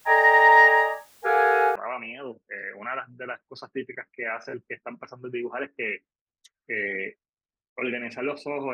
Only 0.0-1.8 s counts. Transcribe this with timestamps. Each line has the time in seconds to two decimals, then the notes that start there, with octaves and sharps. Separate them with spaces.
0.06 A4 D5 D#5 G5 G#5 A#5
1.24 G4 A4 A#4 F5 F#5 G#5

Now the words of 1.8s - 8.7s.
daba miedo. Eh, una de las, cosas típicas que hace el que está empezando a dibujar es que organizar los ojos